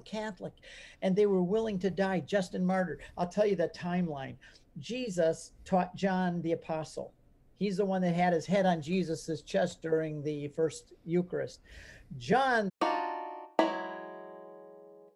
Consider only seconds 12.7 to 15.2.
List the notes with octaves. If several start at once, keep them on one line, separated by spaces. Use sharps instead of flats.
D4 D#4 F4 F#4
E3 F#3 G#3 E4 B5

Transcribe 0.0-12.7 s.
Catholic and they were willing to die just in martyr. I'll tell you the timeline. Jesus taught John the apostle. He's the one that had his head on Jesus's chest during the first Eucharist. John